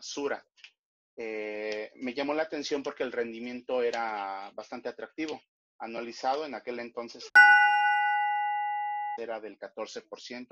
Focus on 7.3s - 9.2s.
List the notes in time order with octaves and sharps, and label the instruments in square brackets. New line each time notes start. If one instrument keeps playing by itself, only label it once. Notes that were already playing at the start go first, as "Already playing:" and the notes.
[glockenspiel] G#5 B6 F7 [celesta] F#6